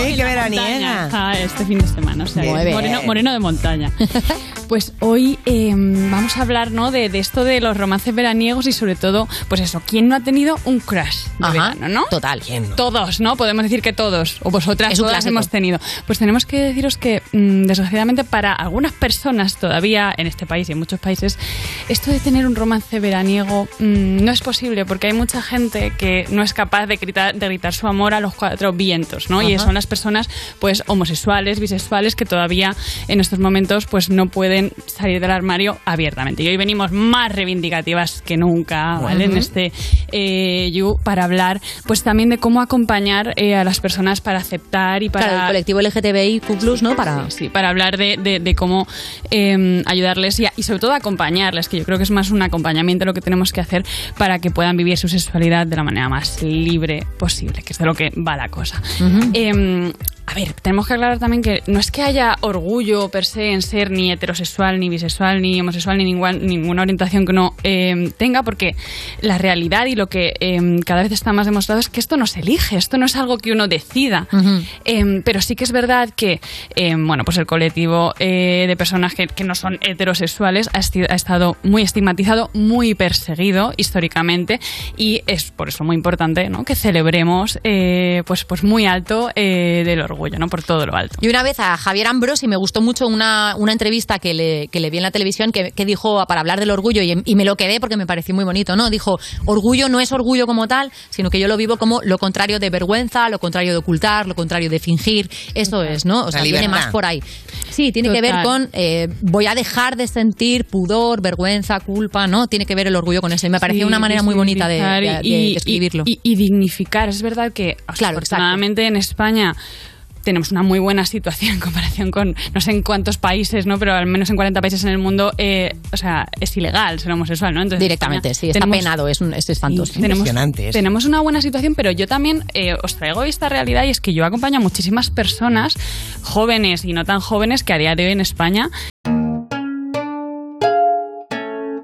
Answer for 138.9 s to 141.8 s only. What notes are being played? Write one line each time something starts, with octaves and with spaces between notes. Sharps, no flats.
D#2
C#4
D4
G#4 F5
A3 C#4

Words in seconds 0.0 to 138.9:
En qué veraniega. montaña. Ah, este fin de semana. O sea, Muy que bien. moreno, moreno de montaña. Pues hoy eh, vamos a hablar ¿no? de, de esto de los romances veraniegos y sobre todo, pues eso, ¿quién no ha tenido un crush de Ajá, verano, no? Total. Todos, ¿no? Podemos decir que todos, o vosotras todas hemos tenido. Pues tenemos que deciros que, mm, desgraciadamente, para algunas personas todavía en este país y en muchos países, esto de tener un romance veraniego mm, no es posible porque hay mucha gente que no es capaz de gritar, de gritar su amor a los cuatro vientos, ¿no? Y son las personas, pues, homosexuales, bisexuales, que todavía en estos momentos, pues, no pueden salir del armario abiertamente. Y hoy venimos más reivindicativas que nunca, ¿vale? En este eh, You para hablar, pues, también de cómo acompañar eh, a las personas para aceptar y para Claro, el colectivo LGTBIQ+, ¿no? Para... Sí, para hablar de, de- de cómo eh, ayudarles y, a- y sobre todo acompañarles, que yo creo que es más un acompañamiento lo que tenemos que hacer para que puedan vivir su sexualidad de la manera más libre posible, que es de lo que va la cosa. Eh, a ver, tenemos que aclarar también que no es que haya orgullo per se en ser ni heterosexual, ni bisexual, ni homosexual, ni ninguna, ninguna orientación que uno eh, tenga, porque la realidad y lo que eh, cada vez está más demostrado es que esto no se elige, esto no es algo que uno decida. Eh, pero sí que es verdad que, bueno, pues el colectivo eh, de personas que, que no son heterosexuales ha, esti- ha estado muy estigmatizado, muy perseguido históricamente y es por eso muy importante ¿no? que celebremos eh, pues, pues muy alto eh, del orgullo, ¿no? por todo lo alto. Y una vez a Javier Ambrosi me gustó mucho una, una entrevista que le, que le vi en la televisión que, que dijo para hablar del orgullo y, y me lo quedé porque me pareció muy bonito, ¿no? Dijo, orgullo no es orgullo como tal, sino que yo lo vivo como lo contrario de vergüenza, lo contrario de ocultar, lo contrario de fingir. Eso es, ¿no? O sea, viene más por ahí. Sí, tiene que ver con eh, voy a dejar de sentir pudor, vergüenza, culpa, ¿no? Tiene que ver el orgullo con eso. Y me pareció Sí, una manera muy bonita de, de- y- describirlo. Y, y dignificar. Es verdad que, o sea, Claro, afortunadamente en España tenemos una muy buena situación en comparación con no sé en cuántos países, ¿no? Pero al menos en 40 países en el mundo, eh, o sea, es ilegal ser homosexual, ¿no? Entonces, en Directamente, España sí, está tenemos- penado, es, un, es espantoso. Sí, tenemos, tenemos una buena situación, pero yo también eh, os traigo esta realidad y es que yo acompaño a muchísimas personas, jóvenes y no tan jóvenes, que a día de hoy en España